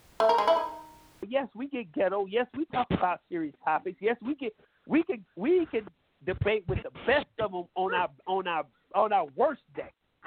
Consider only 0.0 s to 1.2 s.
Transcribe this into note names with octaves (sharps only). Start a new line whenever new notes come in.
A3
A#4
G#3
E4
D#4